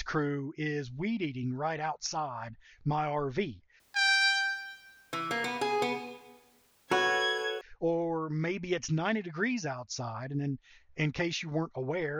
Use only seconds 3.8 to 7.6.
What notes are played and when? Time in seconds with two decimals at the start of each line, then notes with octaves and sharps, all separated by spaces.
3.96 G5
5.13 E3
5.31 A#3
5.44 B3
5.61 G#4
5.82 B3
6.91 F#4 A4 B4 C#5 G#6